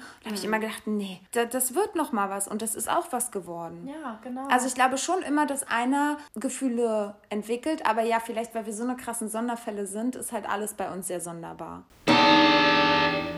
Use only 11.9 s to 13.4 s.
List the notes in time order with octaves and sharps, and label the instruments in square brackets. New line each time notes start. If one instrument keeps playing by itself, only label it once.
[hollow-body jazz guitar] E2 D#4 [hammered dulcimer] D4 [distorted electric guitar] G4 A4